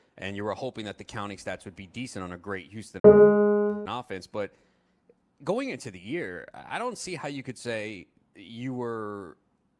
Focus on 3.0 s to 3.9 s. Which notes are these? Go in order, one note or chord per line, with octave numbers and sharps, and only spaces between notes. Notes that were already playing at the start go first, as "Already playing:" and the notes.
G#3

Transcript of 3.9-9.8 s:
offense. But going into the year, I don't see how you could say you were